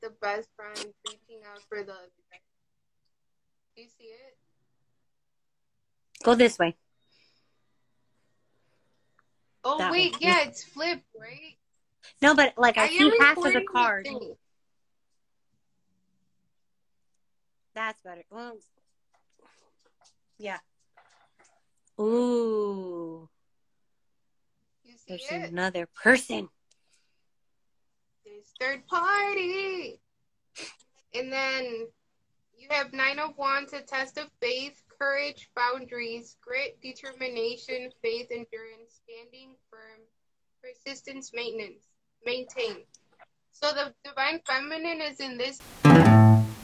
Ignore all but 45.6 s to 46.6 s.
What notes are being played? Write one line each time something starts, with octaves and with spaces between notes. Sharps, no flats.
D3
E2
E3
F2
A2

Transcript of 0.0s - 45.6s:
the best friend reaching out for the. Do you see it? Go this way. Oh That wait, one. yeah, it's flipped, right? No, but like I, am see half of the card. That's better. Well, yeah. Ooh, You see there's it? another person. There's third party. And then you have nine of wands, a test of faith, courage, boundaries, grit, determination, faith, endurance, standing firm, persistence, maintenance, maintain. So the divine feminine is in this